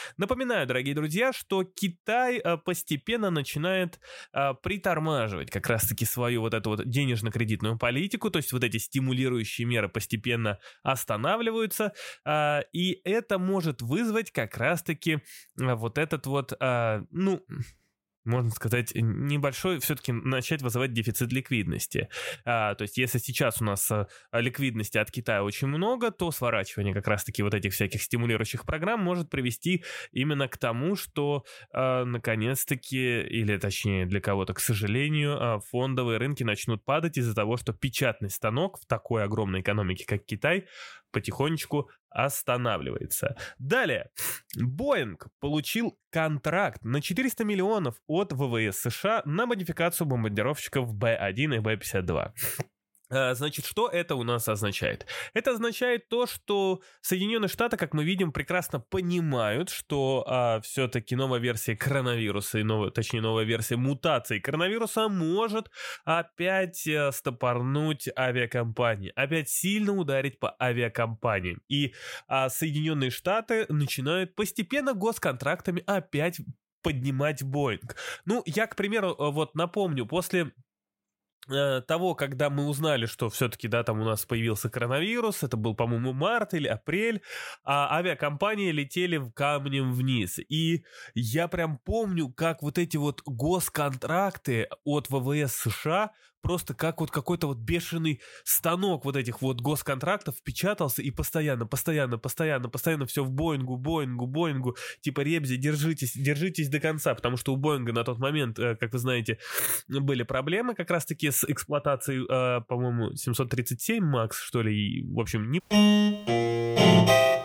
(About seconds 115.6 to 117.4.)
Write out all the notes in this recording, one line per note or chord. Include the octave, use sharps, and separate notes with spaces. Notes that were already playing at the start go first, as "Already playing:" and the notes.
G#3 A#5
A#2
A2 C3 F3 F#3 G#3 A3
E4 F#4 G4 C5 D#5